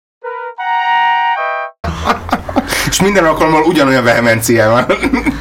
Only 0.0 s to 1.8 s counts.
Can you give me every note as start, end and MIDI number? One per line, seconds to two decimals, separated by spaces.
0.23 0.48 70
0.23 0.48 71
0.59 1.33 78
0.59 1.33 79
0.59 1.33 82
1.36 1.64 71
1.36 1.64 75
1.36 1.64 76
1.36 1.64 79
1.36 1.64 85